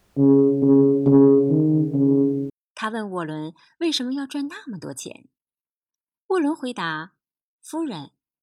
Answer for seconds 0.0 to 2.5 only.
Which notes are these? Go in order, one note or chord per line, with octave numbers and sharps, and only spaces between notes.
C#3
C#3
C#3
D#3
C#3